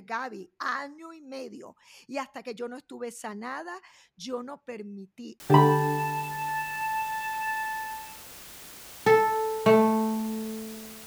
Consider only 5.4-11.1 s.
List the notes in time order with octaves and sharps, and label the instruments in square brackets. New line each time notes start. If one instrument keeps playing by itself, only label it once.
[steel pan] D3 [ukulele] G4 B5 [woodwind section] A5
[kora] A4
A3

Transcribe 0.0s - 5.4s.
Gaby, año y medio. Y hasta que yo no estuve sanada, yo no permití,